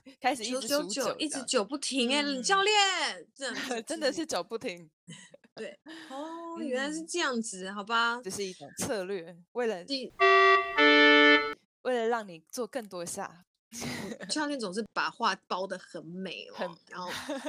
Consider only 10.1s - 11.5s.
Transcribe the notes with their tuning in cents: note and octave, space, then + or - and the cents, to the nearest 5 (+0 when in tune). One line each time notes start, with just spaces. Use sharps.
G4 -25 F5 -30
D4 +0 A4 +0 D5 +0